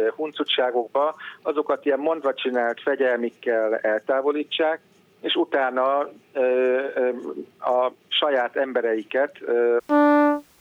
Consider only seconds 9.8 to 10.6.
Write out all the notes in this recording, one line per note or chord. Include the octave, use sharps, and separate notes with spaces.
D4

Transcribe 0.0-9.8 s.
huncutságokba, azokat ilyen mondva csinált fegyelmikkel eltávolítsák, és utána a saját embereiket